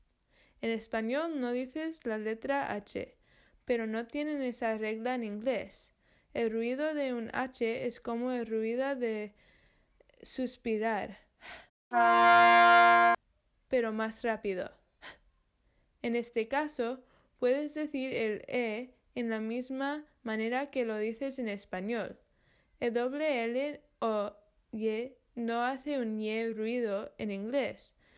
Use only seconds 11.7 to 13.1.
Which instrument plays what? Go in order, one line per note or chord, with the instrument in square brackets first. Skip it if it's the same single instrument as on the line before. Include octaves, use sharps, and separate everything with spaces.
[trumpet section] A#3 F4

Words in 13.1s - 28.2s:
pero más rápido. En este caso, puedes decir el E en la misma manera que lo dices en español. El doble L o Y no hace un Y ruido en inglés.